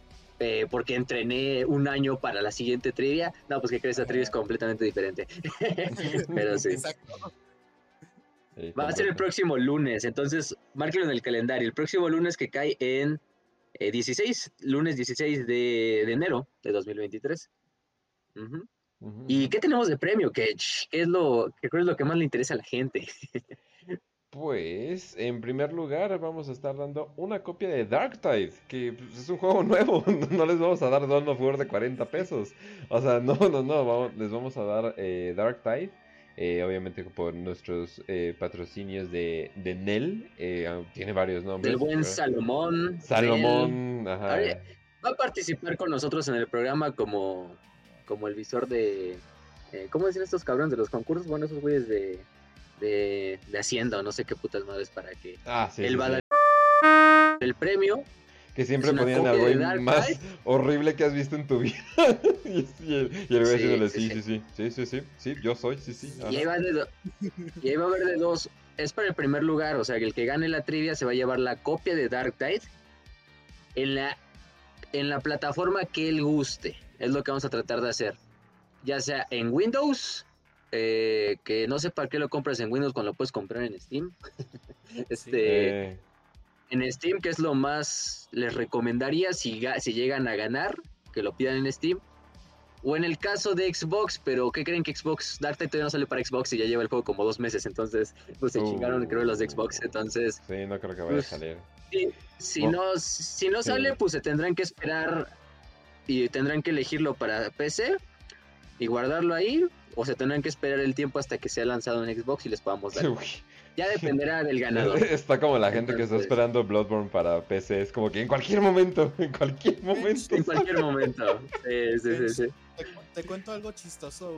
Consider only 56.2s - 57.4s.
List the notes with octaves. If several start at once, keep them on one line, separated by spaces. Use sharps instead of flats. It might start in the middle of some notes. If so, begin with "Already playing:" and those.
D5
D#4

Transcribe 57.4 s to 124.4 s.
el premio. Que siempre ponían algo más horrible que has visto en tu vida. y, el, güey sí, sí, sí, sí, sí, sí, sí, yo soy, sí, sí. Y ahí, va de y ahí va a haber de dos. Es para el primer lugar, o sea, que el que gane la trivia se va a llevar la copia de Dark Tide en la, en la plataforma que él guste. Es lo que vamos a tratar de hacer. Ya sea en Windows, eh, que no sé para qué lo compras en Windows cuando lo puedes comprar en Steam. este, En Steam, que es lo más les recomendaría si, si llegan a ganar, que lo pidan en Steam. O en el caso de Xbox, pero ¿qué creen que Xbox? Dark todavía no sale para Xbox y ya lleva el juego como dos meses, entonces pues se uh. chingaron creo los de Xbox, entonces... Sí, no creo que vaya a pues, salir. si, no, si no sale, pues se tendrán que esperar y tendrán que elegirlo para PC y guardarlo ahí o se tendrán que esperar el tiempo hasta que sea lanzado en Xbox y les podamos dar. Ya dependerá del ganador. Está como la gente que está esperando Bloodborne para PC, es como que en cualquier momento, en cualquier momento. En cualquier momento. Sí, sí, sí, Te, cuento algo chistoso.